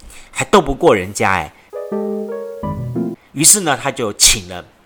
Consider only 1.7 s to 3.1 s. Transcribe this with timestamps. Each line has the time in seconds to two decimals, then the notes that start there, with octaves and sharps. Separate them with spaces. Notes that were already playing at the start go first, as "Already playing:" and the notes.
1.73 G#4 B4 D5 D#5
1.91 G#3 G4 A4 D#5
2.28 A#4 C#5
2.63 G1 F2 D#3 G#3 D5 B5
2.77 B2
2.95 F3 A3 A#3 C4 E4 F4